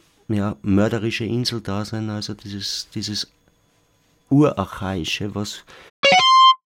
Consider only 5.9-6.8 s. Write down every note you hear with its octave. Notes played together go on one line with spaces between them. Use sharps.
C#5
F#5
C6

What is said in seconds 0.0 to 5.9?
ja, mörderische Inseldasein, also dieses, dieses Urarchaische, was